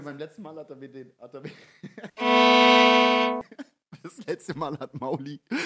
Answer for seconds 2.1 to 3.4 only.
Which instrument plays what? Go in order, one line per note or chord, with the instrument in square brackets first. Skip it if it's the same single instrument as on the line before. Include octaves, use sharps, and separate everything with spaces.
[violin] A3 B3